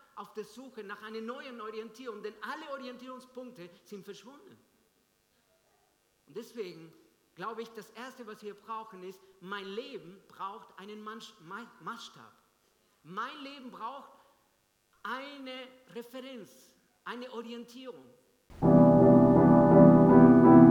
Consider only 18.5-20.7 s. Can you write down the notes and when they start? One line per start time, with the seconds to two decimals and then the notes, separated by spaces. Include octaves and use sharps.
18.62 C3 E3 G3 B3 D4
18.98 C3 E3 G3 B3 D4
19.35 C3 E3 G3 B3 D4
19.70 C3 E3 G3 B3 D4
20.08 C3 E3 B3 E4 G4
20.43 C3 E3 B3 E4 G4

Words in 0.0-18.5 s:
auf der Suche nach einer neuen Orientierung, denn alle Orientierungspunkte sind verschwunden. Und deswegen glaube ich, das Erste, was wir brauchen, ist, mein Leben braucht einen Maßstab. Mein Leben braucht eine Referenz, eine Orientierung.